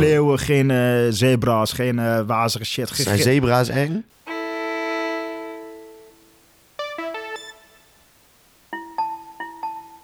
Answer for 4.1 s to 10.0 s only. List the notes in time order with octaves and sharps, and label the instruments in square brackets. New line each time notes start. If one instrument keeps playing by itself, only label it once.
[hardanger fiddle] E4 A4
[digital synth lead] D5
E4
A4
A6
[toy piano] E4
A5
E4
A5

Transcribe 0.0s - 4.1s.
leeuwen, geen zebra's, geen wazige shit. Zijn zebra's eng?